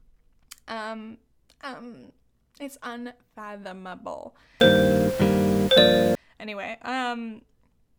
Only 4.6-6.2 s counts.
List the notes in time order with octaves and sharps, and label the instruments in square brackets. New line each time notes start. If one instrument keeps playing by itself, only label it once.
[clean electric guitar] G2 D#3 G3 A#3 [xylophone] C5
[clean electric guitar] G2 D#3 G3 A#3
[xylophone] C5
[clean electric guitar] G2 F3 A#3 [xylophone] D5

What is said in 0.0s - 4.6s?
Um um it's unfathomable.